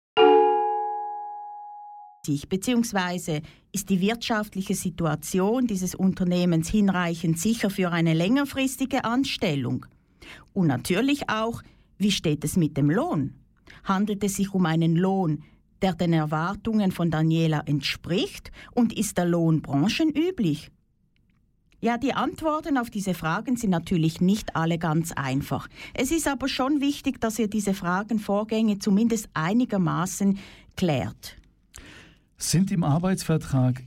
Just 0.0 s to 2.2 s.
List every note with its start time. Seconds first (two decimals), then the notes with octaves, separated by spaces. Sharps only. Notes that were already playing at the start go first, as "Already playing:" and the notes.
0.17 D4 F#4 A4 F#5 G#5 B5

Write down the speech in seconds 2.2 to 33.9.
sich, beziehungsweise ist die wirtschaftliche Situation dieses Unternehmens hinreichend sicher für eine längerfristige Anstellung? Und natürlich auch, wie steht es mit dem Lohn? Handelt es sich um einen Lohn, der den Erwartungen von Daniela entspricht und ist der Lohn branchenüblich? Ja, die Antworten auf diese Fragen sind natürlich nicht alle ganz einfach. Es ist aber schon wichtig, dass ihr diese Fragenvorgänge zumindest einigermaßen klärt. Sind im Arbeitsvertrag